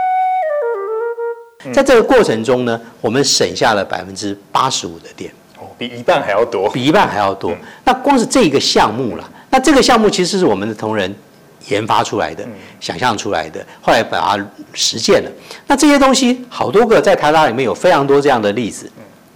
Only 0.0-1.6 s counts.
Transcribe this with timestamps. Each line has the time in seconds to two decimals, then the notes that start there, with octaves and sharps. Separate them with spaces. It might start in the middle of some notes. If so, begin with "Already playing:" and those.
Already playing: F#5
0.43 D#5
0.50 D5
0.62 A#4
0.75 G4
0.88 A4
1.01 A#4
1.16 A#4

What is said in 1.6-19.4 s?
在这个过程中呢，我们省下了百分之八十五的电，哦，比一半还要多。比一半还要多。那光是这一个项目了，那这个项目其实是我们的同仁研发出来的、想象出来的，后来把它实践了。那这些东西好多个在台大里面有非常多这样的例子。